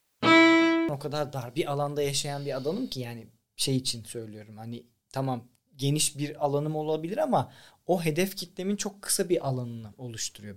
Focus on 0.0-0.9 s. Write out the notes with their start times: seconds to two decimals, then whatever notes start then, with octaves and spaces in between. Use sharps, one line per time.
0.24 E4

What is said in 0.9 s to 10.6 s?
o kadar dar bir alanda yaşayan bir adamım ki yani şey için söylüyorum. Hani tamam geniş bir alanım olabilir ama o hedef kitlemin çok kısa bir alanını oluşturuyor.